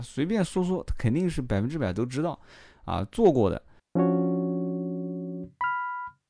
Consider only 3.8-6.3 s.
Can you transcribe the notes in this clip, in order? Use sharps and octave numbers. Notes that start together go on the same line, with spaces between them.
F3 C#4 D4 F#4 C#5
B5 F6